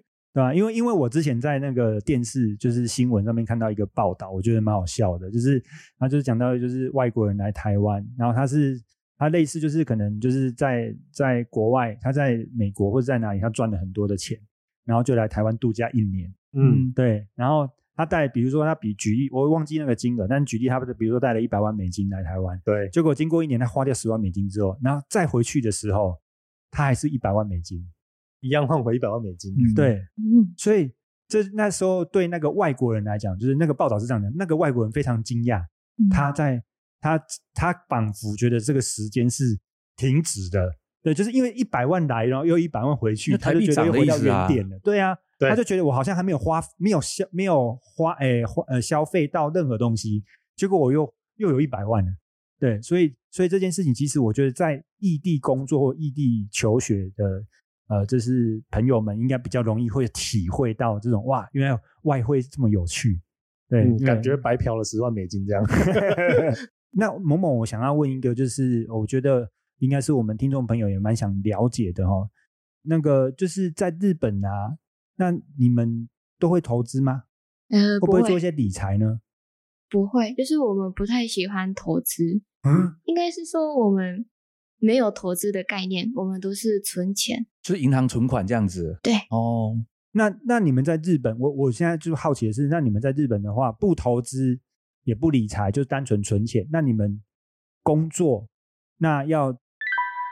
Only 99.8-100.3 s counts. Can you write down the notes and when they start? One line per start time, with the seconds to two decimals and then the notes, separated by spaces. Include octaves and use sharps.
99.81 A6
99.87 B6
99.92 G6
99.98 B5